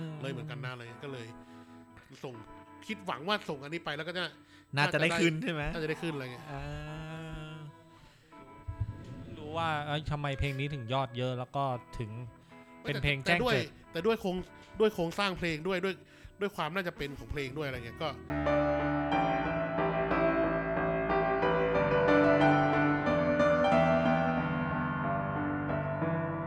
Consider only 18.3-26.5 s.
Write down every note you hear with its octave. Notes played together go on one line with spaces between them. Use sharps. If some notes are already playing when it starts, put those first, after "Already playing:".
Already playing: D2 D3
D3 D5
D3
A1 G5
A1 E5
A1 G4
A1 E4
A1
A1
A1 G4
A1 B4
G1 D5
B4
D3 D5
E5
D3 G5
D3
E2 D5
E2 D5
G5
E2 E5
E2 G5
G1
G1
G2
D3
G1 E5
E3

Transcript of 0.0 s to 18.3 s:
เลยเหมือนกันนะอะไรเงี้ยก็เลยส่งคิดหวังว่าส่งอันนี้ไปแล้วก็จะน่าจะได้ขึ้นใช่ไหมน่าจะได้ขึ้นอะไรเงี้ยอ่ารู้ว่าเอ้ยทำไมเพลงนี้ถึงยอดเยอะแล้วก็ถึงเป็นเพลงแจ้งแต่ด้วยเกิดแต่ด้วยโครงด้วยโครงสร้างเพลงด้วยด้วยด้วยความน่าจะเป็นของเพลงด้วยอะไรเงี้ยก็